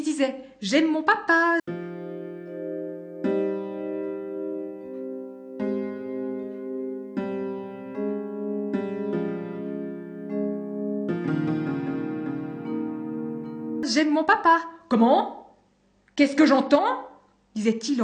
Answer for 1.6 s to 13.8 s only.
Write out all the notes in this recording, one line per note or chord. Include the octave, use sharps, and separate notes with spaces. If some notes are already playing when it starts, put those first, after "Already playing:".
F3 D#4 G4 C5 D#5
D#4 G4 C5 D#5
G3 D#4 G4 C5 D#5
D#4 G4 C5 D#5
C4 G4 C5
G#3 C4 G4 C5
C4 G4 C5
G3 C4 G4 C5
G#3 C#4 G#4 D#5
G3 G#3 C#4 G#4 D#5
F3
G#3 C#4 G#4 D#5
G#3 C#4 G#4 D#5
F3 A#3 D#4 A#4
C#3
D#3
D#3
C#3
C#3 A#3 D#4 A#4
C#3
A#3 D#4 A#4
A#3 D#4 A#4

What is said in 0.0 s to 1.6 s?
disait J'aime mon papa,